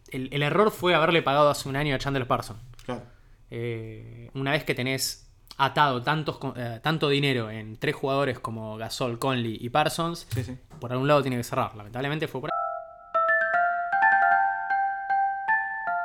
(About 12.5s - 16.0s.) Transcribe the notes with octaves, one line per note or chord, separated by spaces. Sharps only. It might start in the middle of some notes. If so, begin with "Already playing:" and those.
Already playing: E5 F5 G5 E6 F6
E5 E6
A6
G6
F5 F6
G5 G6
A5 A6
G5 G6
F5 F6
G5 G6
G5 G6
G5 G6
A5 A6
F5 F6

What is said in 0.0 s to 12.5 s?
el, el error fue haberle pagado hace un año a Chandler Parsons. Claro. Eh, una vez que tenés atado tantos, eh, tanto dinero en tres jugadores como Gasol, Conley y Parsons, Sí, sí. por algún lado tiene que cerrar. Lamentablemente fue por